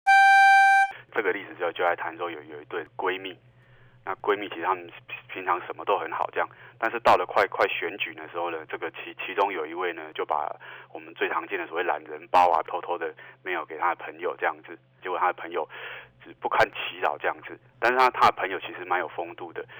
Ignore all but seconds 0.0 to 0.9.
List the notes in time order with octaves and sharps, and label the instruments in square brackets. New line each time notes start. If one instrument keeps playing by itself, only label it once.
[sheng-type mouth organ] G5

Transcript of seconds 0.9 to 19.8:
这个例子就就在谈说有有一对闺蜜。那闺蜜其实她们平常什么都很好，这样，但是到了快快选举的时候呢，这个其其中有一位呢，就把我们最常见的所谓懒人包啊，偷偷的没有给他的朋友这样子，结果他的朋友是不堪其扰这样子，但是他他的朋友其实蛮有风度的，